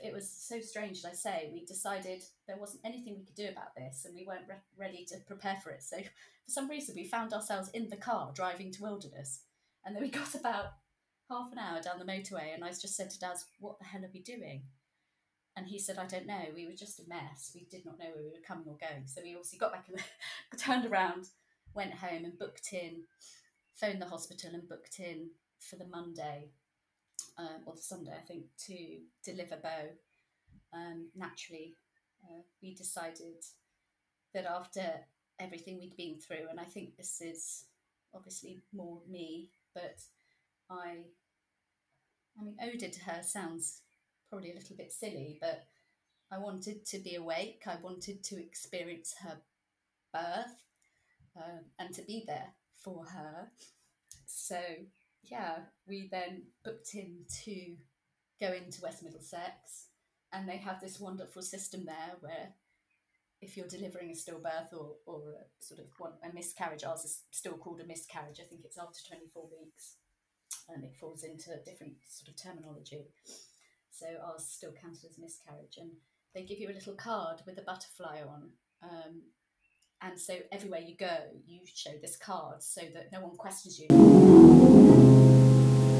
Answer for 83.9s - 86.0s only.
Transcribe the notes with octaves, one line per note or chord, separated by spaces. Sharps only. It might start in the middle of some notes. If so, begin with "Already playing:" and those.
Already playing: D#2 C#3 E3
G#3
F#3
E2
D#3
C4
G#3
C3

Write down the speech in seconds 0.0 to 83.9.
It was so strange, I say. We decided there wasn't anything we could do about this and we weren't re- ready to prepare for it. So, for some reason, we found ourselves in the car driving to Wilderness. And then we got about half an hour down the motorway and I just said to Dad, What the hell are we doing? And he said, I don't know. We were just a mess. We did not know where we were coming or going. So we obviously got back and turned around, went home and booked in, phoned the hospital and booked in for the Monday um, or the Sunday, I think, to deliver Beau. Um, naturally, uh, we decided that after everything we'd been through, and I think this is obviously more me, but I, I mean, ode to her sounds probably a little bit silly, but I wanted to be awake. I wanted to experience her birth um, and to be there for her. So yeah, we then booked in to go into West Middlesex, and they have this wonderful system there where if you're delivering a stillbirth or, or a sort of one, a miscarriage, ours is still called a miscarriage. I think it's after 24 weeks, and it falls into different sort of terminology. So ours still counted as a miscarriage, and they give you a little card with a butterfly on, um, and so everywhere you go, you show this card so that no one questions you.